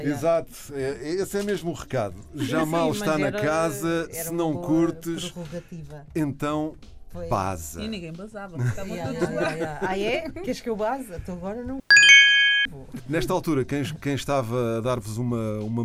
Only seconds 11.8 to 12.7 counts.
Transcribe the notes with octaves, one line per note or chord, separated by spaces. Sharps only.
G#6
D#7
G7
C#7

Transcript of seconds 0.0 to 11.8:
yeah. Exato, é- esse é mesmo o recado. Jamal Sim, está na era- casa, era se não curtes, então Foi. baza. E ninguém basava, porque estavam Yeah, todos yeah, lá. yeah, yeah. Ah, é? Queres que eu base? Então agora não